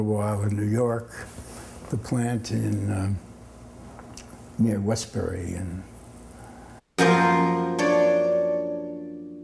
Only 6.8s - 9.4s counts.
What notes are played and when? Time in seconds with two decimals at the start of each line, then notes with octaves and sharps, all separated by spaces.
6.98 F#2 F3 A#3 C5
7.78 D4 C#5 D5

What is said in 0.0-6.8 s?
while in New York, the plant in um, near Westbury, and